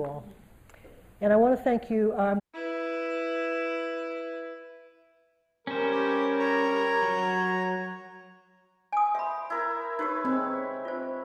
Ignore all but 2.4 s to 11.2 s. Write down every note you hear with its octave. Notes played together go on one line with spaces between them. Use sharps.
E4 B4
G3 C#4 A#4 C5
G4 C#5
C#5 A#5
F#3
G#5 D#6
C5 E5 B5
E4 A#4
D#4 G4 B4 C#5
G#3 C4 C#5 E5
F4 C5